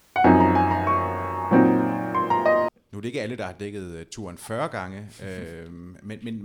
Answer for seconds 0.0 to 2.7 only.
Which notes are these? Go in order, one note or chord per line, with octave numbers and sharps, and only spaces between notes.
F#5
F#2 F3 C4 D#4 G#5
A#5
G#5
A#5
C#6
A#2 F#3 C4 D#4
C6
A#5
D#5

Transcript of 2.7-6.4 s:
Nu er det ikke alle, der har dækket uh, turen 40 gange, øh, men, men,